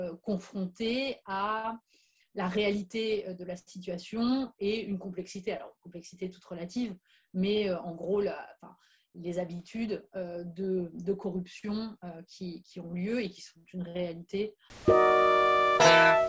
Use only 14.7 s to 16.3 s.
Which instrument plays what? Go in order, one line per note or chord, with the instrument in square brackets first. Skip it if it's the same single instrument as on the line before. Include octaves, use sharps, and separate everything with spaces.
[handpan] F#4 A#4 D#5 [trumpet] D5
[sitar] E3 A#3 [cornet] E5 [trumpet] A5